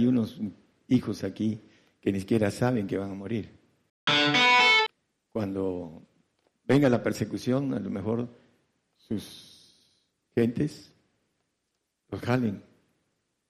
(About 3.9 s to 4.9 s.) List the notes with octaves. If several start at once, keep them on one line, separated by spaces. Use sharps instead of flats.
D3
B3
A4